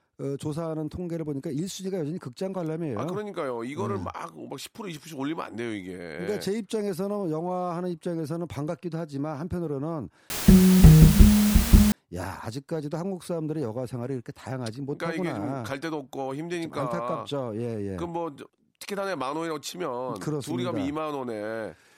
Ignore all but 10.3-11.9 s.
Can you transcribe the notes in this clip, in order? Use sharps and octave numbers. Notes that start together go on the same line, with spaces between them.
F#3
D#3
G#3
G#3
A#3
G#3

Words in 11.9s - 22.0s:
야 아직까지도 한국 사람들의 여가 생활이 이렇게 다양하지 그러니까 이게 못하구나. 좀갈 데도 없고 힘드니까. 안타깝죠. 예, 예. 그뭐 티켓 하나에 만 원이라고 치면 그렇습니다. 둘이 가면 2만 원에